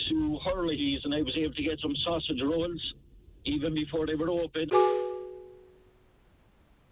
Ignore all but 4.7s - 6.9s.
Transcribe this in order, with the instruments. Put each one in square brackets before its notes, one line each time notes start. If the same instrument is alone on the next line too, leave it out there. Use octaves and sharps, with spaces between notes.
[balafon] F#4 G#4 B4 G#5 D6